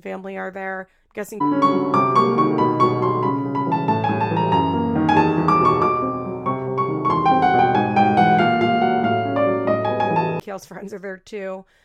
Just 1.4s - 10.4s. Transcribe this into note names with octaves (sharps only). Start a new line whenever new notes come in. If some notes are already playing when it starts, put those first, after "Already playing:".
Already playing: D3 B5
C#4
C#6
F#3
C3 D6
A#3 C#6
D#3 C#6
B2 B5
B2 C#6
F#3 C6
C#3 B5
C#3
B5
E3 A5
A2 A5
G#5
A2
A5
E3
A#5
F#2 A#5
A#3
D#3
G#5
E2 A5
E2
D6
B2
C#6
B2 D6
C4
F#3
C3 C#6
C3
C#6
D#3
C#6
E2 C6
G5
C4
F#5
B2
G5
G#2 G#5
G#2 G5
E3 F#5
A#2 F5
A#2 F5
F#3 F#5
A2 F5
C#4
D5
F#3
A2 D#5
B3 G#5
G#5
E3
A5